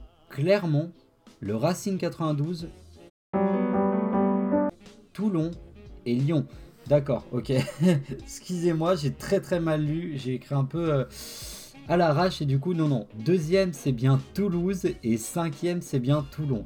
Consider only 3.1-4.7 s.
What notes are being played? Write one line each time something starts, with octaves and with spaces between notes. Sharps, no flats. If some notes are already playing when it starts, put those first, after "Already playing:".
F#3 G3
B3
G3 B3
A3
G3 B3
D4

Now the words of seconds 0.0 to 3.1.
Clermont, le Racing 92,